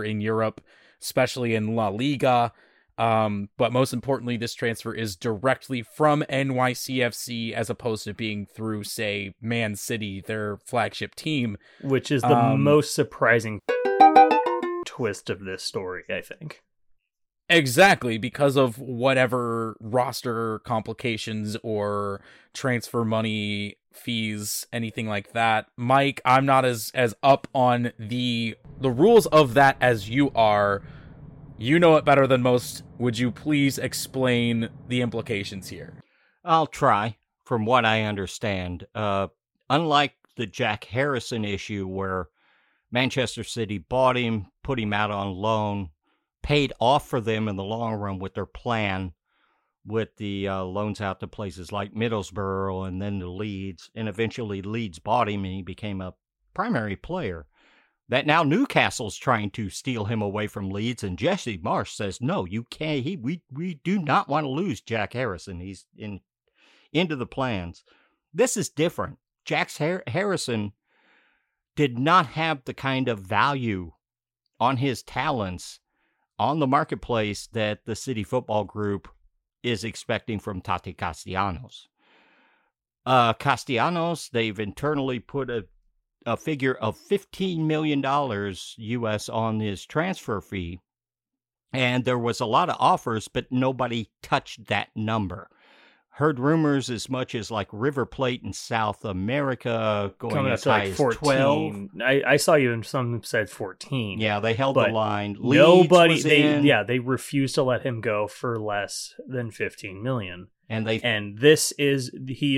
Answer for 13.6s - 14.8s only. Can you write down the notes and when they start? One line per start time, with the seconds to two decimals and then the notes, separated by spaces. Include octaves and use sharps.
13.69 B4 C#5
13.85 G4
14.00 D#4 G5
14.15 B4 G5
14.31 B4 A5
14.46 F4 A#5
14.62 F4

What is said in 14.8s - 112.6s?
twist of this story, I think. Exactly, because of whatever roster complications or transfer money fees, anything like that. Mike, I'm not as as up on the the rules of that as you are. You know it better than most. Would you please explain the implications here? I'll try, from what I understand. Uh, unlike the Jack Harrison issue, where Manchester City bought him, put him out on loan, paid off for them in the long run with their plan, with the uh, loans out to places like Middlesbrough and then the Leeds, and eventually Leeds bought him and he became a primary player. That now Newcastle's trying to steal him away from Leeds, and Jesse Marsch says, "No, you can't. He, we, we do not want to lose Jack Harrison. He's in into the plans. This is different. Jack Har- Harrison did not have the kind of value on his talents on the marketplace that the City Football Group is expecting from Tati Castellanos. Uh, Castellanos, they've internally put a, a figure of $15 million US on his transfer fee. And there was a lot of offers, but nobody touched that number heard rumors as much as like River Plate in South America going Coming up as to high like as 14. 12. I, I saw you and some said 14. Yeah, they held the line. Leeds Nobody, they, yeah, they refused to let him go for less than 15 million. and they And this is, he